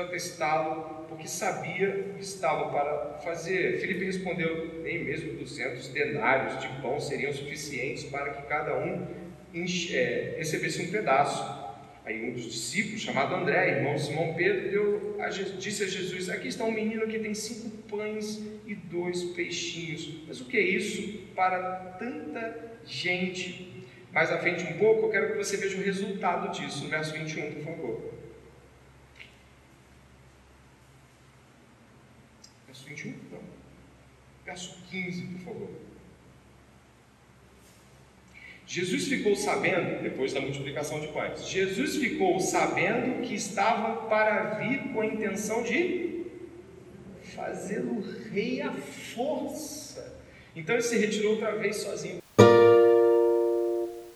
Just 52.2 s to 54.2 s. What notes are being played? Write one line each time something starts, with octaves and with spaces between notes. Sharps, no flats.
F4 A#4 D5